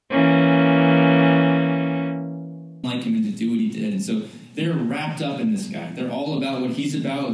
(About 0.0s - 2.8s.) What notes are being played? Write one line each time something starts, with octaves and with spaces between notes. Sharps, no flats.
E3 A#3 C#4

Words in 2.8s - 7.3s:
like him, and to do what he did. And so they're wrapped up in this guy. They're all about what he's about.